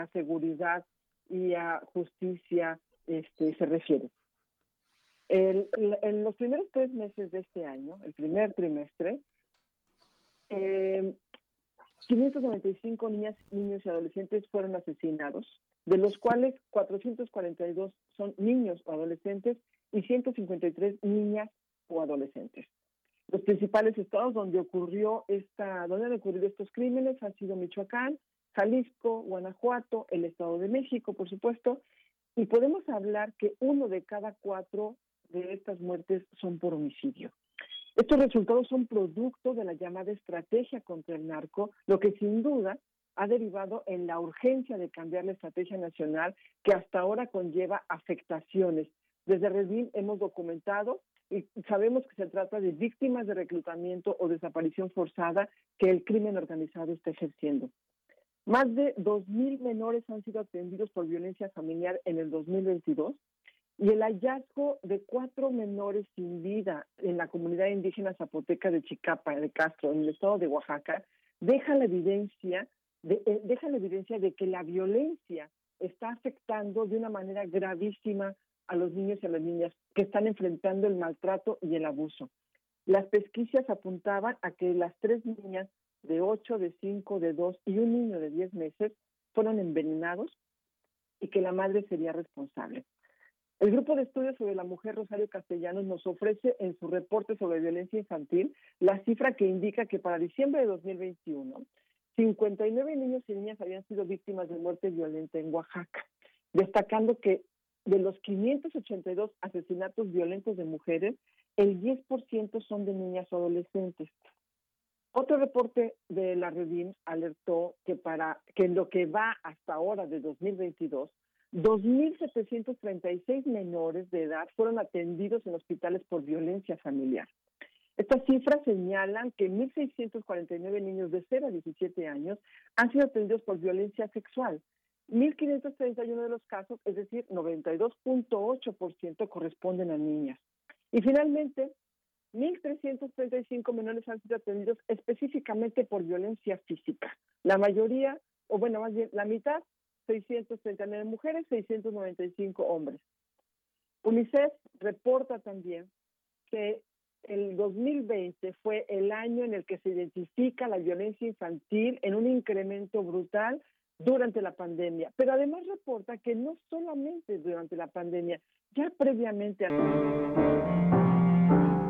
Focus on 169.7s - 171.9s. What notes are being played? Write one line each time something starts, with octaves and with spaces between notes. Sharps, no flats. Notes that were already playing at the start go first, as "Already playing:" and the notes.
Already playing: D3
D#3 A3 D#4 G4
D#2 D3 D#3 A3 C4 D#4
F3
C2 A#2 G3 C4
D2 D3 G3 D4 A4